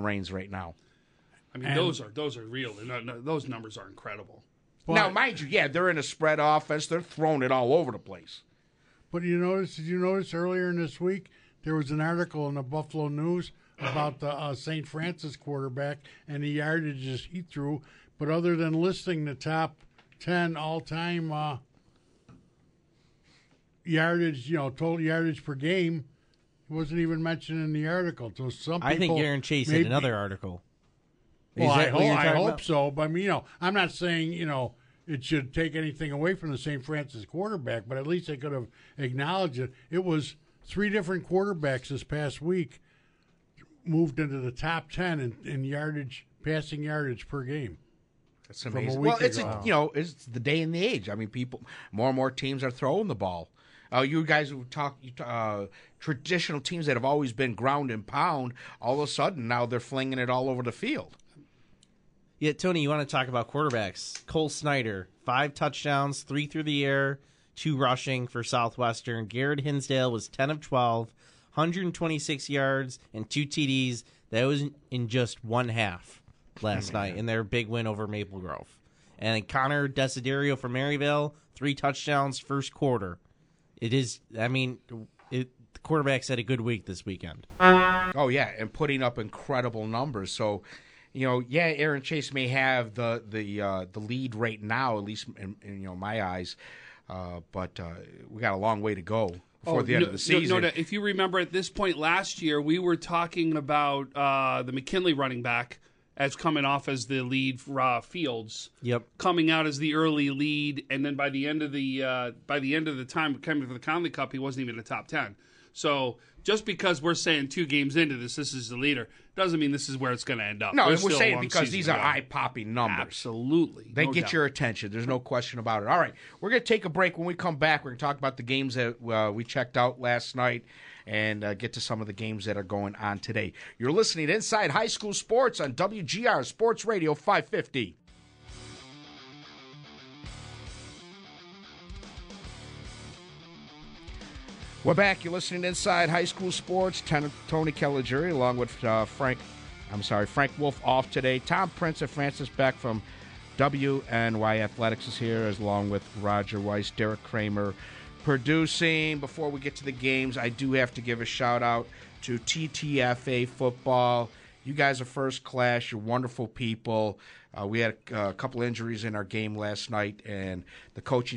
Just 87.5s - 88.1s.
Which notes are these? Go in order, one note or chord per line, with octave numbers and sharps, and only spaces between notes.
F#3